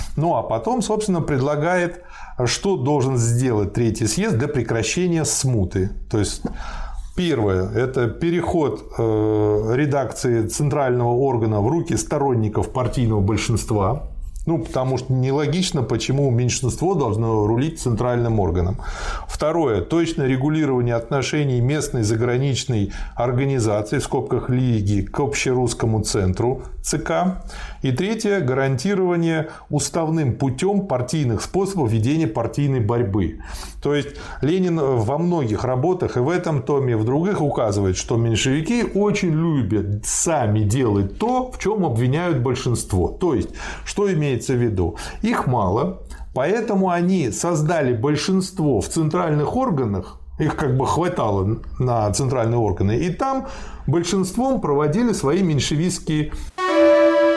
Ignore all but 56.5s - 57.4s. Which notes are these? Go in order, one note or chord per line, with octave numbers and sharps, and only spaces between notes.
F#4
E4 D5
D5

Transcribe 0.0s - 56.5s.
Ну а потом, собственно, предлагает, что должен сделать Третий съезд для прекращения смуты. То есть Первое– это переход э, редакции центрального органа в руки сторонников партийного большинства. Ну, потому что нелогично, почему меньшинство должно рулить центральным органом. Второе. Точное регулирование отношений местной заграничной организации, в скобках Лиги, к общерусскому центру ЦК. И третье. Гарантирование уставным путем партийных способов ведения партийной борьбы. То есть, Ленин во многих работах и в этом томе, и в других указывает, что меньшевики очень любят сами делать то, в чем обвиняют большинство. То есть, что имеет имеется в виду? Их мало, поэтому они создали большинство в центральных органах, их как бы хватало на центральные органы. И там большинством проводили свои меньшевистские